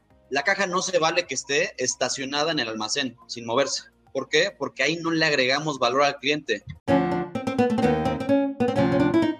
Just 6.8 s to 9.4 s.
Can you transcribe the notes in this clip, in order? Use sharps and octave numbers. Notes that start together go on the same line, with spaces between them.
D2 D3 F3 C#4
D4
C4
C4
B3
A3
C4
D#2 D#3 B3
C4
C4
C#4
B3
C4
D2 C3 F3 C#4
C#4
D4
E4
D#4